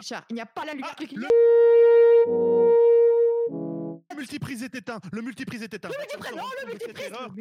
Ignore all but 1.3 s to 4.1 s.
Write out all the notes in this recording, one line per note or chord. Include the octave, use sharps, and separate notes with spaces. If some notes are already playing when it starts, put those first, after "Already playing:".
Already playing: A#4
G#2 F#3 B3 A#4
C#3 E3 G#3 C#4